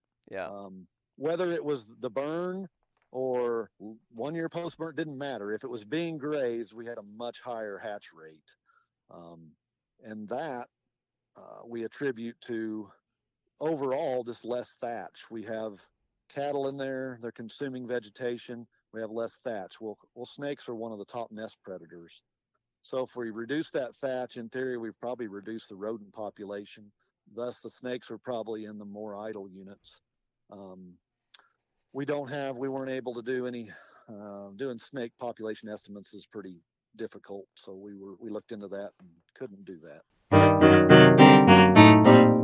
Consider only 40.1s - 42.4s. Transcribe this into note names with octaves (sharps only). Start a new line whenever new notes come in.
G2 D#3 G3
F#2 D#3 F#3
C3 D#3 F#3
D3 G3 C4 G4 A#4
F#2 F#3 A#3
A2 A3 D#4
A#2 G3 C4 D#4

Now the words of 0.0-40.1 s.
Yeah. Um, whether it was the burn or one year post burn didn't matter. If it was being grazed, we had a much higher hatch rate, um, and that uh, we attribute to overall just less thatch. We have cattle in there. They're consuming vegetation. We have less thatch. Well, well, snakes are one of the top nest predators. So if we reduce that thatch, in theory, we've probably reduced the rodent population. Thus, the snakes are probably in the more idle units. Um, we don't have, we weren't able to do any, uh, doing snake population estimates is pretty difficult. So we were, we looked into that and couldn't do that.